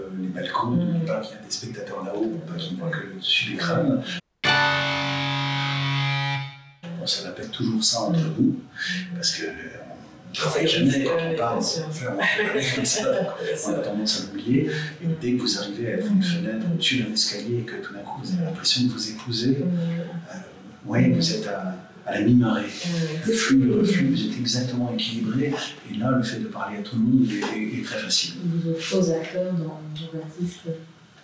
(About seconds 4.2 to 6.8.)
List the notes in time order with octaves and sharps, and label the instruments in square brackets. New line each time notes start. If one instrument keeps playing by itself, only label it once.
[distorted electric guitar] C#3 F#4 [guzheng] D5 F#5 A5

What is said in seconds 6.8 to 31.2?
On se répète toujours ça entre nous, parce que ne travaille jamais quand on parle, on a tendance à l'oublier. Et dès que vous arrivez à être une fenêtre au-dessus d'un escalier et que tout d'un coup vous avez l'impression de vous épouser, euh, oui, vous êtes à, à la mi-marée. Le flux, le reflux, vous êtes exactement équilibré. Et là, le fait de parler à tout le monde est, très facile. Vous êtes faux acteur dans l'artiste